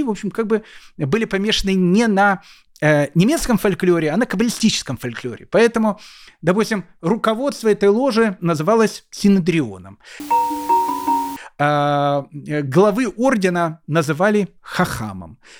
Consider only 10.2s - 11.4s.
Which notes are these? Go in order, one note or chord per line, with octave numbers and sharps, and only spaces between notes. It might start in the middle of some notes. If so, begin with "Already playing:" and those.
Already playing: D4
B4 A#5
D4
F#4 A#5
C#4 B5
C#4 A#5